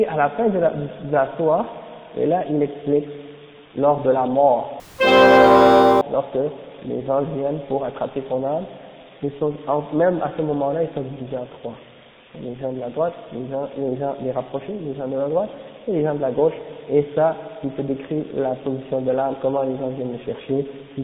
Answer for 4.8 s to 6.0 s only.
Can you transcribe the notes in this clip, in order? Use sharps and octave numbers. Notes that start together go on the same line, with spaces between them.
A#2 G3 C4 C5